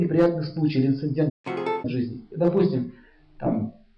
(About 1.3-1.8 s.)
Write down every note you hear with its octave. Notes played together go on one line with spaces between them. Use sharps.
C3 F3 A3 F#4
G#4
A4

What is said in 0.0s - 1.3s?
неприятный случай или инцидент